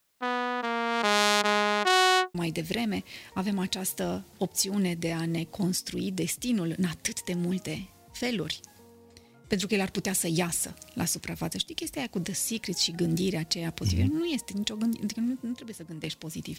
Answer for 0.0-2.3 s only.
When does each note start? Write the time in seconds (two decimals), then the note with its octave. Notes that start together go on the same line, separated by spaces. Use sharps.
0.22 B3
0.63 A#3
1.03 G#3
1.44 G#3
1.85 F#4